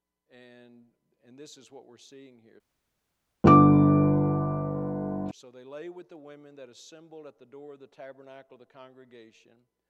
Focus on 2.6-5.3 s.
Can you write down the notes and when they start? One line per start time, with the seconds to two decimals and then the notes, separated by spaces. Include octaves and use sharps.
3.44 G1 D3 D6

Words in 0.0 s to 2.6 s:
And, and this is what we're seeing here.